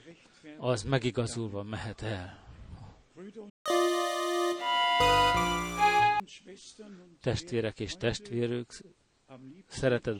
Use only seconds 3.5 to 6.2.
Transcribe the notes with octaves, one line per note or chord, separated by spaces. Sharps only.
F4 D5 D#5
F5 B5
G1 B4 D#6
A#1 D6
G#4 G#5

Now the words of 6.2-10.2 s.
Testvérek és testvérük, szeretett